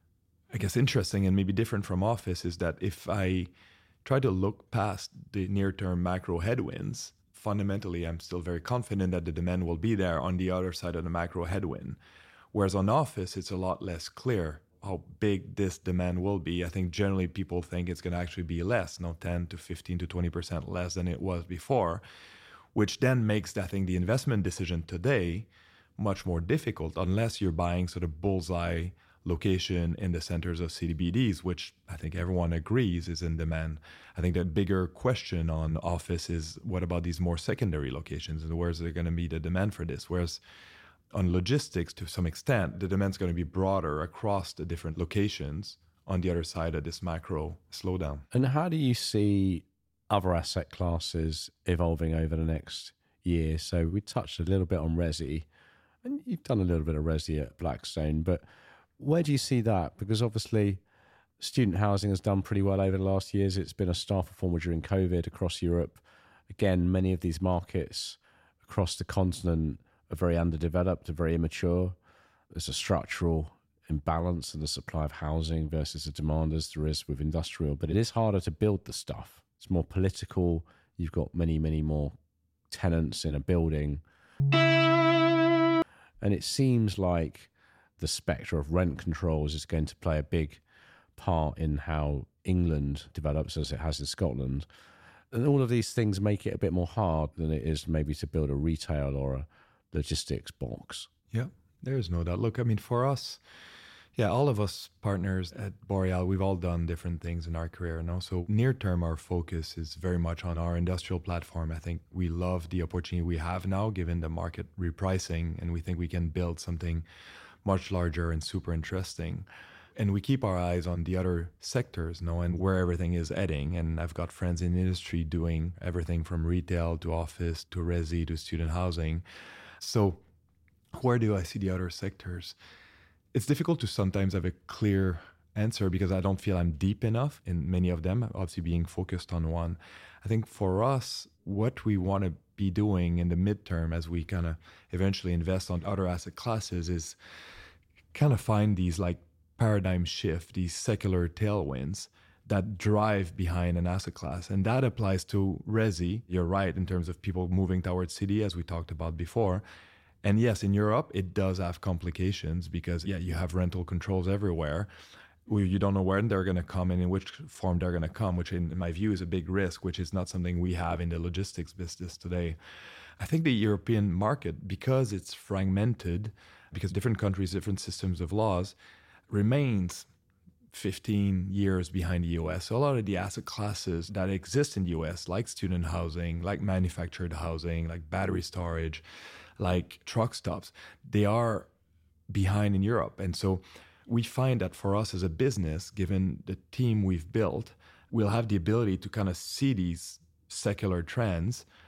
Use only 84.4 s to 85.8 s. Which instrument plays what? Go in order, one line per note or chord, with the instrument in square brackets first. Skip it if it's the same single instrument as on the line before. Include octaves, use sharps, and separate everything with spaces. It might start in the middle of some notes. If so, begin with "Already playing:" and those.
Already playing: [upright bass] C#3
[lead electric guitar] E4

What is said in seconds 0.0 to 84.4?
I guess, interesting and maybe different from office is that if I try to look past the near term macro headwinds, fundamentally, I'm still very confident that the demand will be there on the other side of the macro headwind. Whereas on office, it's a lot less clear how big this demand will be. I think generally people think it's going to actually be less, you no 10 to 15 to 20% less than it was before, which then makes, I think, the investment decision today much more difficult unless you're buying sort of bullseye location in the centers of CBDs, which I think everyone agrees is in demand. I think that bigger question on office is what about these more secondary locations and where's there going to be the demand for this? Whereas on logistics, to some extent, the demand's going to be broader across the different locations on the other side of this macro slowdown. And how do you see other asset classes evolving over the next year? So we touched a little bit on Resi, and you've done a little bit of Resi at Blackstone, but where do you see that? Because obviously, student housing has done pretty well over the last years. It's been a star performer during COVID across Europe. Again, many of these markets across the continent are very underdeveloped, are very immature. There's a structural imbalance in the supply of housing versus the demand as there is with industrial, but it is harder to build the stuff. It's more political. You've got many, many more tenants in a building.